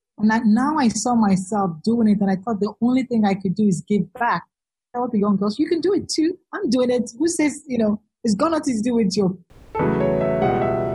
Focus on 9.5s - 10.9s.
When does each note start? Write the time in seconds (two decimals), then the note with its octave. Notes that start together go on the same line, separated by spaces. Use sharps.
9.75 A4
9.79 E2 C#3 F#3 A3 B4
10.00 C#5
10.21 E5
10.41 C#2 B2 G3 F#5
10.62 E5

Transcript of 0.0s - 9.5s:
And I, now I saw myself doing it and I thought the only thing I could do is give back. Tell the young girls, you can do it too. I'm doing it. Who says, you know, it's got nothing to do with your